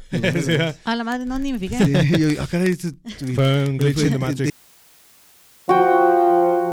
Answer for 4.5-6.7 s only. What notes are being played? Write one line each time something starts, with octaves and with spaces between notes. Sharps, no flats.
F3 F#4 G5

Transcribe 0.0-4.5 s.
Sí, ah, A la madre, no, ni me fijé. Sí, yo, ah, caray, esto- Fue un glitch in the fue Matrix.